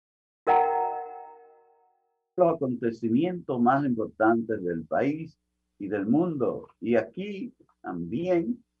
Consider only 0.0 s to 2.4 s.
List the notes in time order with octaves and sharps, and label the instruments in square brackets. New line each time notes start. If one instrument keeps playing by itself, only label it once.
[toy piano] F#4 A#4 D#5 F#5 G5 A#5